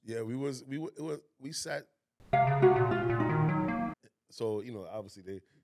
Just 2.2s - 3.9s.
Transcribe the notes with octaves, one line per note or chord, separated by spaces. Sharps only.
C3 F5
C#3
C3 F#4
A#2
F4
A#2
D#4
D#3
F#3
A#3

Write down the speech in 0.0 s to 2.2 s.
Yeah, we was we wa- it was we sat.